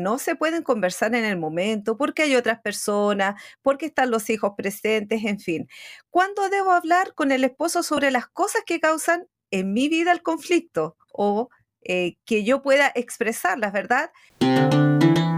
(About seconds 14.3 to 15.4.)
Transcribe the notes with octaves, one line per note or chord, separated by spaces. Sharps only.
C3 C4
D3 D4
D3 D4
E3 E4
E3 E4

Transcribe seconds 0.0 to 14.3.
no se pueden conversar en el momento porque hay otras personas, porque están los hijos presentes, en fin. ¿Cuándo debo hablar con el esposo sobre las cosas que causan en mi vida el conflicto o eh, que yo pueda expresarlas, ¿verdad?